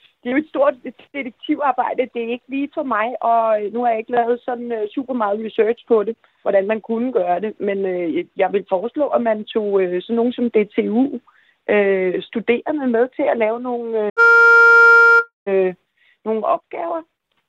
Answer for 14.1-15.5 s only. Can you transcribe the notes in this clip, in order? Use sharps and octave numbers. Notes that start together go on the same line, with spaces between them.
A#4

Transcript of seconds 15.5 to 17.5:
uh, nogle opgaver.